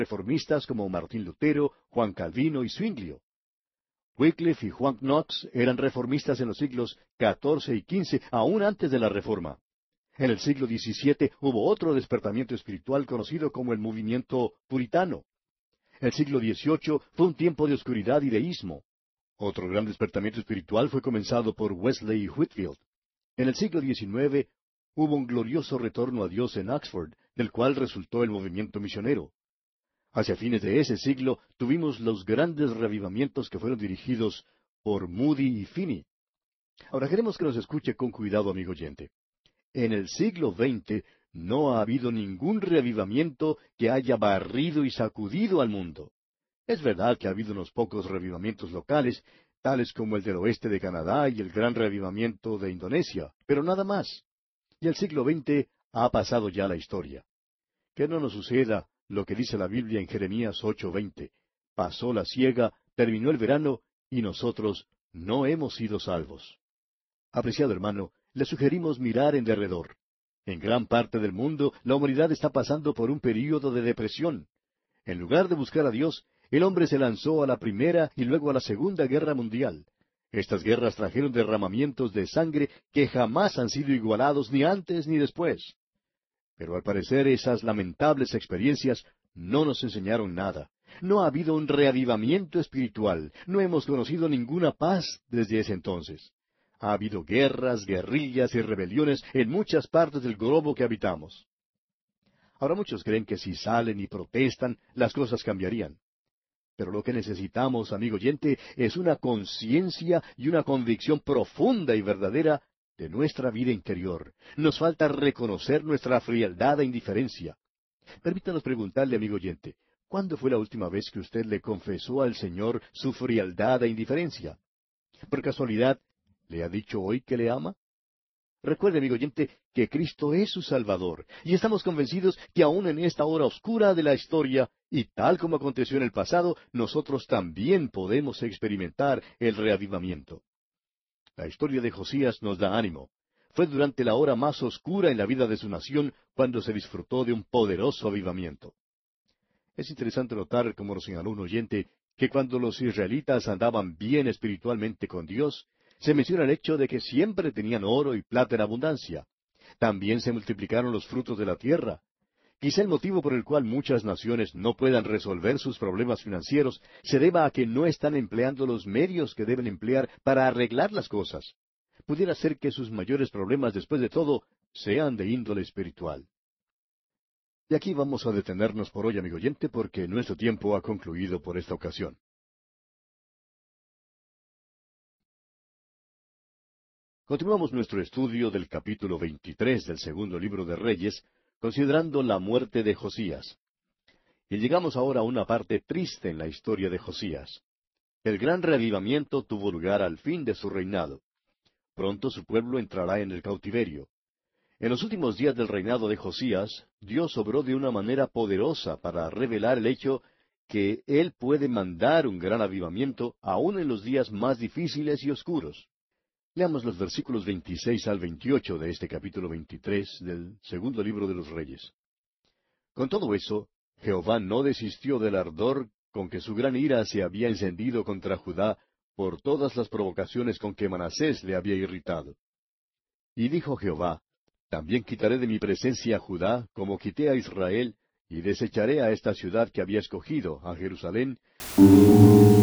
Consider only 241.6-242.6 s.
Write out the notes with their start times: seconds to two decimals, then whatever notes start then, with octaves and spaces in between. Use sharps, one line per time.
241.78 G2
241.92 G#2
242.08 A2
242.23 G#2